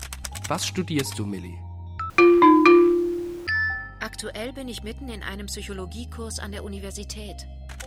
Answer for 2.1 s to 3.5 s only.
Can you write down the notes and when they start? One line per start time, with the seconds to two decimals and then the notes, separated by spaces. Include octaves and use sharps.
2.18 F4
2.42 D#4
2.66 F4